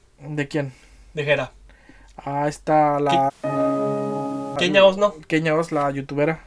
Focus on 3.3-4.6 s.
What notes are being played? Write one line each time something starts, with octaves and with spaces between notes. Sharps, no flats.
C#3 D#5
G#3
C#3